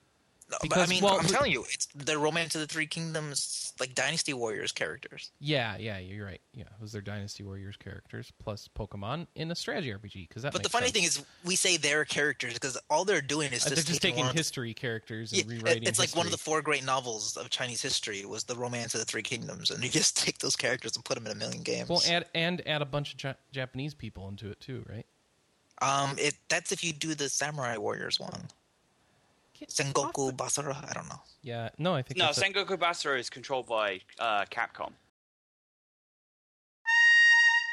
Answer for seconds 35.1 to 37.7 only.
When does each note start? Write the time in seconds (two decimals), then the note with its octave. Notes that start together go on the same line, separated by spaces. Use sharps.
36.88 A#5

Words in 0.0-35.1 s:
No, but I mean, well, I'm telling you, it's the Romance of the Three Kingdoms, like Dynasty Warriors characters. Yeah, yeah, you're right. Yeah, was their Dynasty Warriors characters plus Pokemon in a strategy RPG. Because. But the funny sense. thing is, we say their characters because all they're doing is Uh, just, they're just taking one of the- history characters and Yeah, rewriting. it's like one of the four great novels of Chinese history was the Romance of the Three Kingdoms, and you just take those characters and put them in a million games. Well, add and add a bunch of ja- Japanese people into it too, right? um, it that's if you do the Samurai Warriors one, Sengoku the- Basara. I don't know. Yeah, no, I think No, that's a- Sengoku Basara is controlled by uh, Capcom.